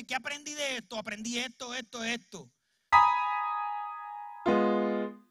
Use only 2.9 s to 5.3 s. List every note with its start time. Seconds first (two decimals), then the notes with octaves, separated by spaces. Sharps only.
2.92 G#5 A#5 B5 D#6 B6
4.46 G#3 B3 F4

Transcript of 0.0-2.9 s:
¿Qué aprendí de esto? Aprendí esto, esto, esto.